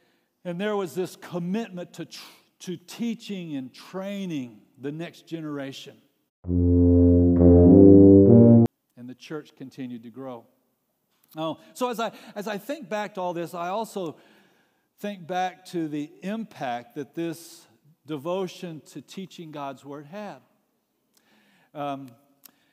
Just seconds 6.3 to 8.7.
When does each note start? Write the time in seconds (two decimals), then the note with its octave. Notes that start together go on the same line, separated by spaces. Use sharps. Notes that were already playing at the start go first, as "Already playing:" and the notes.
6.47 F2
7.37 F2
7.67 G2
8.27 A#2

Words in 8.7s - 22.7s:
And the church continued to grow. Oh, so as I, as I think back to all this, I also think back to the impact that this devotion to teaching God's Word had. Um,